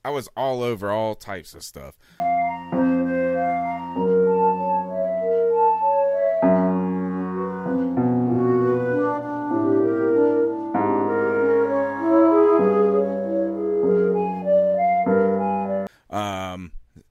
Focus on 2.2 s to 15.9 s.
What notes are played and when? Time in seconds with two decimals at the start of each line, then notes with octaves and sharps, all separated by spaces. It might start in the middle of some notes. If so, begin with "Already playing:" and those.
Already playing: F2 F5
2.41 A#5
2.72 F2 C5
3.03 C5
3.34 F5
3.64 A#5
3.95 F#2 A#4
4.26 A5
4.57 C#5
4.88 E5
5.20 A#4
5.49 A5
5.80 C#5
6.12 E5
6.42 F#2 C#4
6.74 C#4
7.04 F#4
7.34 B4
7.65 F2 C#4
7.97 B2 C#4
8.27 A#2 F#4
8.58 B4
8.89 D4
9.20 D4
9.51 A2 G4
9.81 A#4
10.12 D4
10.43 D4
10.74 G#2 G4
11.05 A#4
11.36 C#4
11.66 C#5
11.97 E4
12.28 G#4
12.59 G2 C#4
12.89 C#5
13.21 E4
13.52 G#4
13.83 F#2 A#4
14.13 G#5
14.44 D5
14.75 F5
15.05 G2 A#4
15.37 G#5
15.67 D5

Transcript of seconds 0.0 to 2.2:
I was all over all types of stuff.